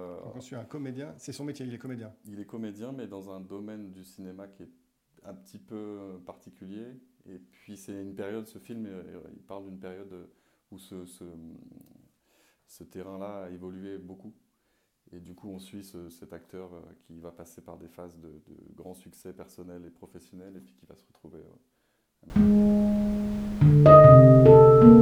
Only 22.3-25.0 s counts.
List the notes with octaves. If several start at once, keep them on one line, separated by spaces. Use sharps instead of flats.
G#3
D3
D#5
C3
A4
A#3